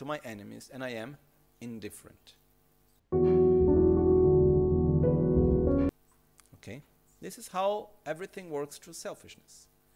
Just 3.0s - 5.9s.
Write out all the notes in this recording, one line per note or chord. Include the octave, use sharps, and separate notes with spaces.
E2 F#4
F#3
F#3
E1
D4
F#3 E4
F#3 F#4
F#3
D3
E1
D3
E2
D3
E2 B4
F#3
E1
E1
C#4